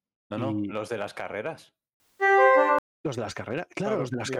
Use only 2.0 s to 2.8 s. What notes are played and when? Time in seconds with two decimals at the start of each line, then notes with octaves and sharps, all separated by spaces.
2.21 G4
2.38 C5
2.56 D4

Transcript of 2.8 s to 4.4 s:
los de las carreras, claro, Claro, los de las bien.